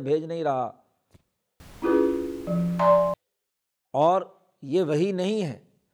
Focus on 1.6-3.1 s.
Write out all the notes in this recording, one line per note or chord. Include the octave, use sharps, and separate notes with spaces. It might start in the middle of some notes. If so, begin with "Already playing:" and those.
C#4 E4 F4 G#4 B4
F3
D5 E5 G#5 A#5 C6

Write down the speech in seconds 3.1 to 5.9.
اور یہ وہی نہیں ہے۔